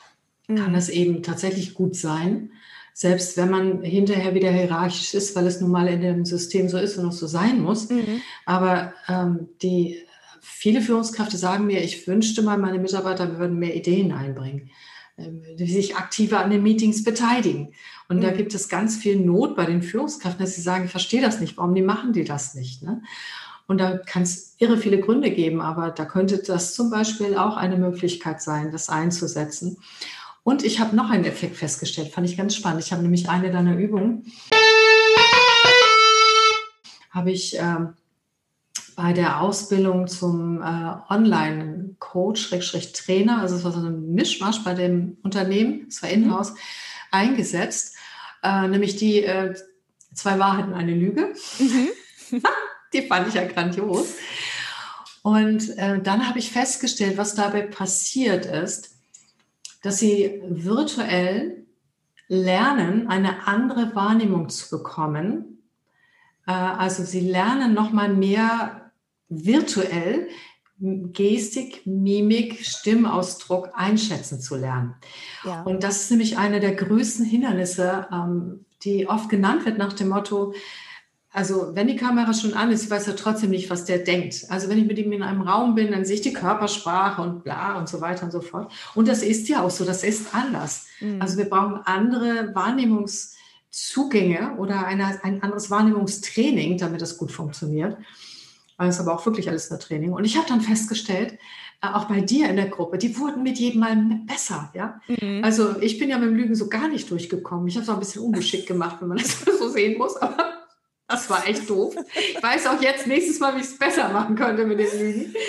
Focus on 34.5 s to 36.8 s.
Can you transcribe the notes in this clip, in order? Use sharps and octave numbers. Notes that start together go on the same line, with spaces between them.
A4
A#4
B4
A#4
B4
A4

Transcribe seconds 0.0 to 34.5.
kann es eben tatsächlich gut sein, selbst wenn man hinterher wieder hierarchisch ist, weil es nun mal in dem System so ist und auch so sein muss. Mhm. Aber ähm, die viele Führungskräfte sagen mir, ich wünschte mal, meine Mitarbeiter würden mehr Ideen einbringen, ähm, die sich aktiver an den Meetings beteiligen. Und mhm. da gibt es ganz viel Not bei den Führungskräften, dass sie sagen, ich verstehe das nicht, warum die machen die das nicht? Ne? Und da kann es irre viele Gründe geben, aber da könnte das zum Beispiel auch eine Möglichkeit sein, das einzusetzen. Und ich habe noch einen Effekt festgestellt, fand ich ganz spannend. Ich habe nämlich eine deiner Übungen,